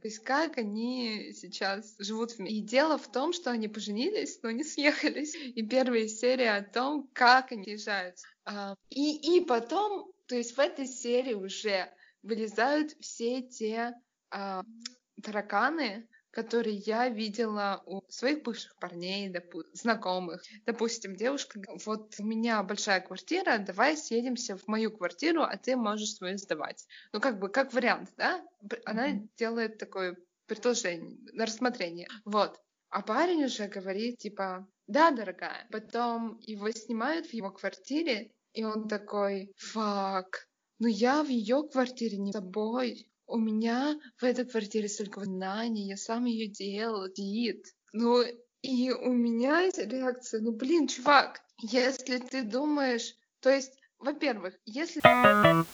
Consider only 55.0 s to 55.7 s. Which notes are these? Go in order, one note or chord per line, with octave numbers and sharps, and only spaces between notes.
B3 D#5 F5
G#3 C#5 D#5
E3 D5 E5